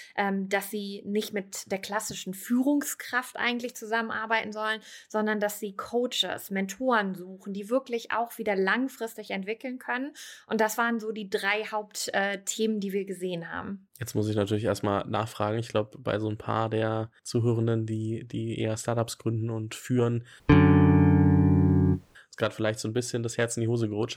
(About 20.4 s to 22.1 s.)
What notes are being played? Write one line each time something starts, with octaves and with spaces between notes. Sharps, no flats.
F#2 D3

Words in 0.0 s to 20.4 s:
ähm, dass sie nicht mit der klassischen Führungskraft eigentlich zusammenarbeiten sollen, sondern dass sie Coaches, Mentoren suchen, die wirklich auch wieder langfristig entwickeln können. Und das waren so die drei Hauptthemen, die wir gesehen haben. Jetzt muss ich natürlich erstmal nachfragen. Ich glaube, bei so ein paar der Zuhörenden, die, die eher Startups gründen und führen,